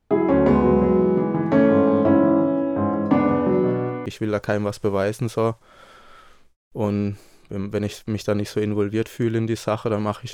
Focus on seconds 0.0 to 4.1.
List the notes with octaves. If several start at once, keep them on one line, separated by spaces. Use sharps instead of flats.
F#3 E4 G#4
D2 A3 C#4
D2 G#3 B3
F#3
F#3
E3
E3
E3
E3 A3 C#4
G#2
G#2
G#2 C#4 E4
E3
E3
E3
G#2
G#2
E2 B3 D4
E2
F#3
B2